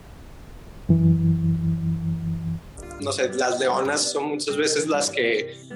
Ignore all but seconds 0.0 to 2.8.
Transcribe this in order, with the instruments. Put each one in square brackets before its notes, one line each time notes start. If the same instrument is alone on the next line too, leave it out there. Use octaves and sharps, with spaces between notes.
[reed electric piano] F#2 E3